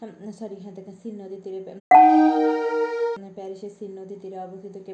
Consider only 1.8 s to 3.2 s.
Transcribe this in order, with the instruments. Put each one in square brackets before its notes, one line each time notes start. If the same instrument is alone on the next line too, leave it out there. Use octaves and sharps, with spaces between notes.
[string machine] D#4 G5 [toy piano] F#5 A5
[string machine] A#4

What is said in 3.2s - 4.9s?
প্যারিসের সিন নদীর তীরে অবস্থিত